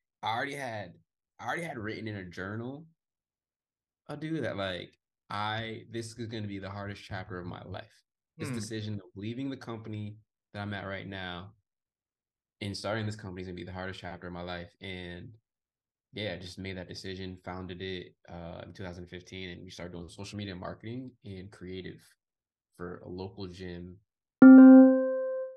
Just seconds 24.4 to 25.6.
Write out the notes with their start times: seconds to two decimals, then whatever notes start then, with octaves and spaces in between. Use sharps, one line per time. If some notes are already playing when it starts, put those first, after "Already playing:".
24.42 C4
24.58 C5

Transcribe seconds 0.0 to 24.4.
I already had, I already had written in a journal, a do that like I this is going to be the hardest chapter of my life. This hmm. decision of leaving the company that I'm at right now and starting this company is gonna be the hardest chapter of my life. And yeah, I just made that decision, founded it uh, in 2015, and we started doing social media marketing and creative for a local gym.